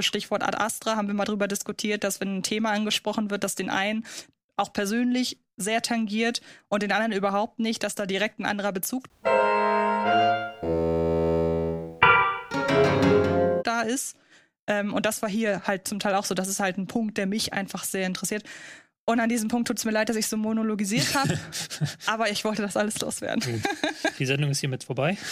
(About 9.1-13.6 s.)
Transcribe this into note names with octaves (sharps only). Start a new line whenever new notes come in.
G#3 A#4 C5 E5
A2 F5
E2
G4 A#4 B4
C#4 A#4
F2 C#3 B3 E4 G5 B5
G#2 G3 G#4 C#5 C6
F#2 G#3
F3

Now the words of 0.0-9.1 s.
Stichwort Ad Astra haben wir mal drüber diskutiert, dass wenn ein Thema angesprochen wird, das den einen auch persönlich sehr tangiert und den anderen überhaupt nicht, dass da direkt ein anderer Bezug